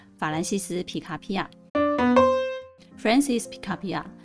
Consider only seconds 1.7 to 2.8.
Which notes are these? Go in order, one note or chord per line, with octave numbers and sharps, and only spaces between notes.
D4
B3
C5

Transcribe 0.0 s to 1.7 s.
法兰西斯·皮卡皮亚